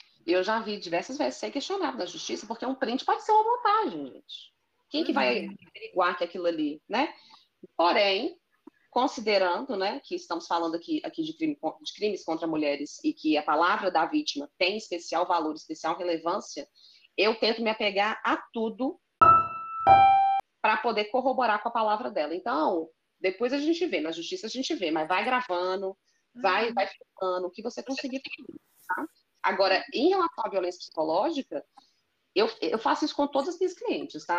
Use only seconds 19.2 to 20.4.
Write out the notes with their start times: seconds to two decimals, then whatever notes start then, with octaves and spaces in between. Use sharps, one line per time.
19.21 E6
19.87 G5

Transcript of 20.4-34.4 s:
para poder corroborar com a palavra dela. Então, depois a gente vê, na justiça a gente vê, mas vai gravando, vai, uhum. vai filmando, o que você conseguir tá? Agora, em relação à violência psicológica, eu, eu faço isso com todas as minhas clientes, tá?